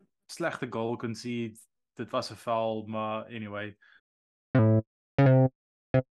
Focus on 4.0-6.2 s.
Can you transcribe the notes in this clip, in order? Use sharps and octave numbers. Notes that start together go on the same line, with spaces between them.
C3
A2
C#3
C3
C3